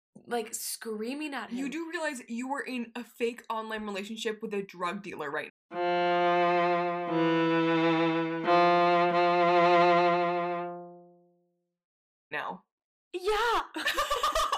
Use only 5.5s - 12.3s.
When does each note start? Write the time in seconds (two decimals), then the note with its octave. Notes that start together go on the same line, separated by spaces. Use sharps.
5.74 F3
7.09 E3
8.45 F3
9.13 F3